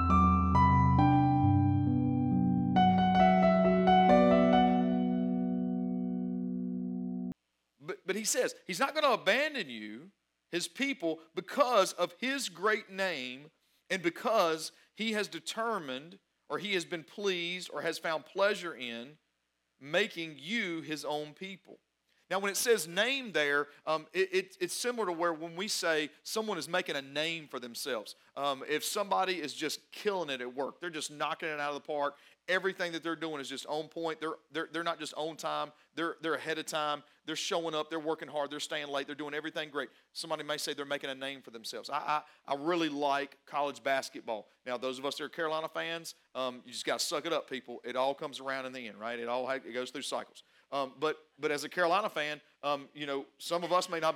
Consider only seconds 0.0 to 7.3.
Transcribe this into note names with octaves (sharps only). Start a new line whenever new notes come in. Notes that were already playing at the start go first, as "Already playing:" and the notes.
Already playing: E2 C4 E6
F#3 D6
C3 B5
D4 G5
G2
B3
F#3
F#3 F#5
F#5
F#5
F#3 E5
E5
F#4 E5
F#5
B3 D5
E5
F#5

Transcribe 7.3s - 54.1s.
But, but he says, He's not going to abandon you, his people, because of his great name and because he has determined or he has been pleased or has found pleasure in making you his own people. Now, when it says name there, um, it, it, it's similar to where when we say someone is making a name for themselves. Um, if somebody is just killing it at work, they're just knocking it out of the park, everything that they're doing is just on point. They're, they're, they're not just on time, they're, they're ahead of time. They're showing up, they're working hard, they're staying late, they're doing everything great. Somebody may say they're making a name for themselves. I, I, I really like college basketball. Now, those of us that are Carolina fans, um, you just got to suck it up, people. It all comes around in the end, right? It all it goes through cycles. Um, but, but as a Carolina fan, um, you know, some of us may not